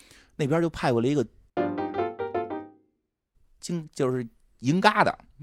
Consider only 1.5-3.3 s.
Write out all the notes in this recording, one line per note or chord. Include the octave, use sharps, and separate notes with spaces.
G2 F3 D4 F4
D#4 G4
G4
F4 A4
G4 A#4
F4 A4
D#4 G4